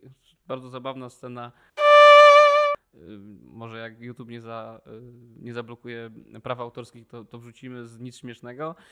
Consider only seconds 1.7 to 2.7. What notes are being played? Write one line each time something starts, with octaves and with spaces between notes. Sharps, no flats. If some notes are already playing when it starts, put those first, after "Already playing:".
D5